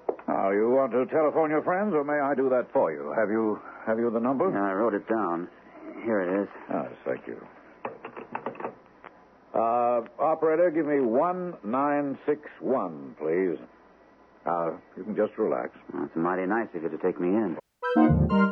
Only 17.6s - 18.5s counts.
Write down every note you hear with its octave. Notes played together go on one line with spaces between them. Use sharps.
B4 E6 G6
A#3 D#4 F4 C5 F5 F#5
D#2 G#2 D3 D#3 F3
G3 D#4 A#4 C6 F6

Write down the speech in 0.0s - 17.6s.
Now, you want to telephone your friends, or may I do that for you? Have you have you the number? I wrote it down. Here it is. Ah, Yes, thank you. Uh, operator, give me 1961, please. Now, you can just relax. Well, it's mighty nice of you to take me in.